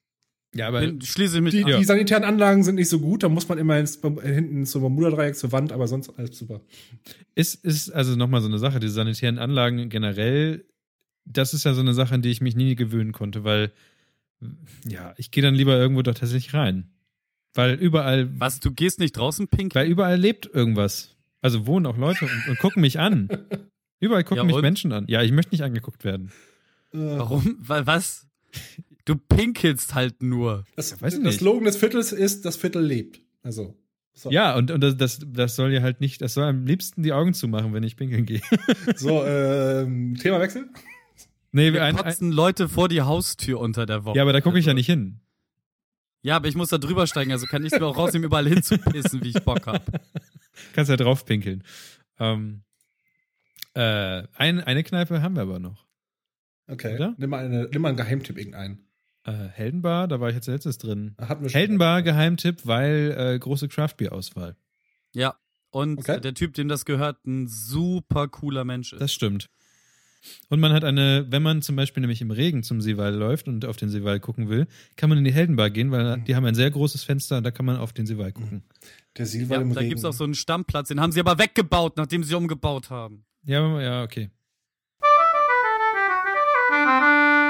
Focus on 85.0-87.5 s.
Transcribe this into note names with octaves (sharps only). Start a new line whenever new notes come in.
D5
E5
D5
B4
A4
A4
G4
F#4
G4
D5
D5
B4
D4
C4
D4